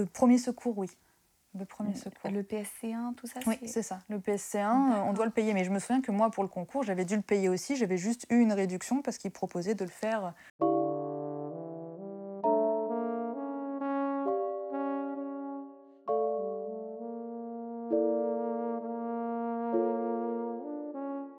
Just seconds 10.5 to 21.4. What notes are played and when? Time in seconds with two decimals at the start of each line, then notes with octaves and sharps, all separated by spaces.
10.61 D3 E4 G4 D5 F5 C#6
11.53 E3
11.98 G3
12.43 A3 D4 A4 C#5 E5 A#5
12.89 A#3
13.34 C#4
13.80 C#4
14.25 G4 D5 F5 C#6
14.72 C#4
15.16 C#4
16.08 A3 A4 D5 F5 C#6
16.39 G3
16.69 A3
16.99 A#3
17.90 E4 A4 D5
18.81 A#3
19.72 F4 A4 C#5
20.64 D4
20.94 C#4